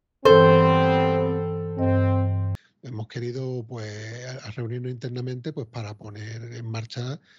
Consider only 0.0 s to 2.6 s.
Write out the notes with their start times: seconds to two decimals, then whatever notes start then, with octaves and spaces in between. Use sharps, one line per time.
0.25 G2 E3 G3 B3 C4 A4 C5
1.78 G2 C4 D#5